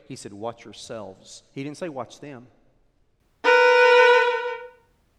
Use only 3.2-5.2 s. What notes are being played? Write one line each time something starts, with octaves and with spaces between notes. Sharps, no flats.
A#4 B4